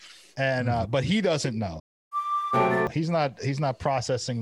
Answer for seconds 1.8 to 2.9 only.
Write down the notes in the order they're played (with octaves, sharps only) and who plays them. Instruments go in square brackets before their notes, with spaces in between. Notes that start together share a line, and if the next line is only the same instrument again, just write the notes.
[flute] D6
[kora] C3 F#3 A3 [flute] G5
[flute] A6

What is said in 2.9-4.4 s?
He's not he's not processing